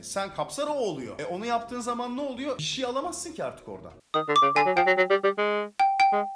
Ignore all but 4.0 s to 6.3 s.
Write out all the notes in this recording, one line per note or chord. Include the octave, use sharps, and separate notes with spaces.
D#3 D#6
D3
D6
C#3
D3 G#5
F#3
F3 G5
F#3
F#3
G3
G3
G#3
G5
G5
G#3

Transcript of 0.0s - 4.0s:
Sen kapsar o oluyor. E onu yaptığın zaman ne oluyor? Bir şey alamazsın ki artık oradan.